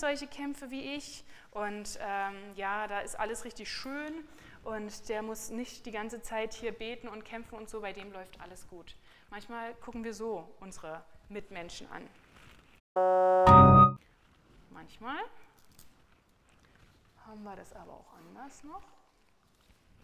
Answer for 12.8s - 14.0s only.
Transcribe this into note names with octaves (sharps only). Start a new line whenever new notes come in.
F#3
F1 G2 C3 A#5 D#6